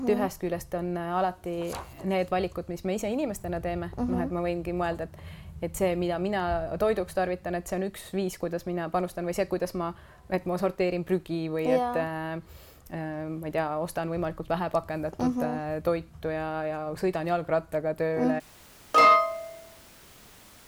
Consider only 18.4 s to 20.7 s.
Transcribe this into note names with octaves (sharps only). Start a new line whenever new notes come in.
D#5 E5 C6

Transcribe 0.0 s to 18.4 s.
et mhm. ühest küljest on alati need valikud, mis me ise inimestena teeme mm, -hmm. noh, et ma võingi mõelda, et et see, mida mina toiduks tarvitan, et see on üks viis, kuidas mina panustan või see, kuidas ma, et ma sorteerin prügi või yeah. et äh, äh, ma ei tea, ostan võimalikult vähe pakendatud mm -hmm. toitu ja, ja sõidan jalgrattaga tööle mm -hmm.